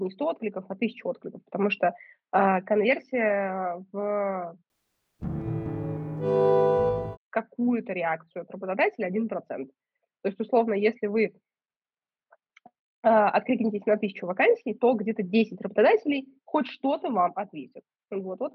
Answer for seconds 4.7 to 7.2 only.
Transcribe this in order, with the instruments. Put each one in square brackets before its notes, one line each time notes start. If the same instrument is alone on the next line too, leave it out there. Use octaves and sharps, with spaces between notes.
[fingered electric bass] D#1 D2 F3 [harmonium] A2
[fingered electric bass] A#2 D#3
G#2 D#3 D4
[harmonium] A3 G4 B4
[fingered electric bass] A1 G#2